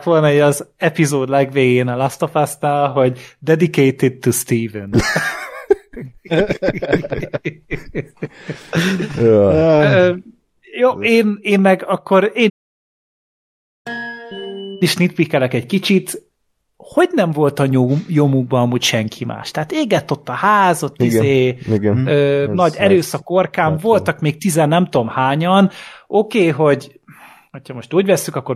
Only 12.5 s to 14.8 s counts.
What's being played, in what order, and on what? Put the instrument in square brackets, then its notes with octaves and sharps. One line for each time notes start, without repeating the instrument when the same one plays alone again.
[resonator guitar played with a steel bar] A#3 [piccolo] G#6
[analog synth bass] G3 [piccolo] F#7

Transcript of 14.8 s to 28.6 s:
is nitpikelek egy kicsit, hogy nem volt a nyom, nyomukban amúgy senki más. Tehát égett ott a ház, ott Igen, izé, igen. ö, Ez nagy erőszak orkán, voltak még tizen nem tudom hányan. Oké, okay, hogy ha most úgy vesszük, akkor